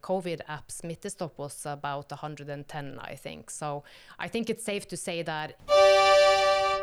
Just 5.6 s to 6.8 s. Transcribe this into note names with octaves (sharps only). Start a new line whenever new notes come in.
G4 D5